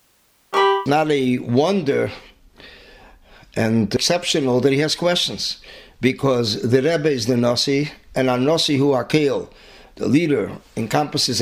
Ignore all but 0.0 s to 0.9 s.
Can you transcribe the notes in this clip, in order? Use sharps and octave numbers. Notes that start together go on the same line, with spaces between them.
G4 B5 C#6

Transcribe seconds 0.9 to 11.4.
not a wonder and exceptional that he has questions because the Rebbe is the Nasi and our Nasi who Hakel, the leader, encompasses